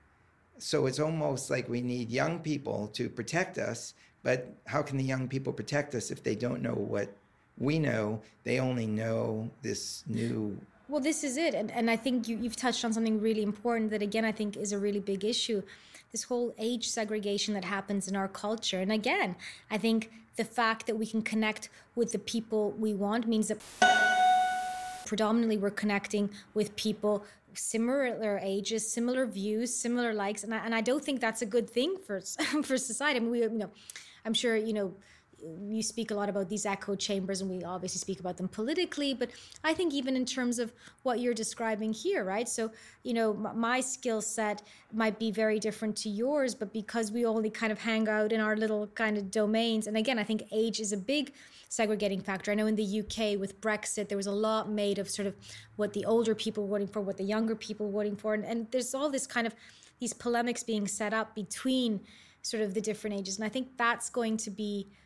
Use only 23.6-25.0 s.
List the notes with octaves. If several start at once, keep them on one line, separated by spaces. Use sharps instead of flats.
F#5